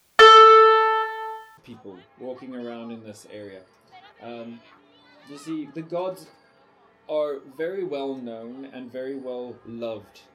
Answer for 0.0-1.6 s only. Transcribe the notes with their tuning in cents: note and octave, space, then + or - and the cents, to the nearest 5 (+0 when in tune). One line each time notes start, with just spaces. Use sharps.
A4 +5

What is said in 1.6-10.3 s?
people walking around in this area. Um, you see, the gods are very well known and very well loved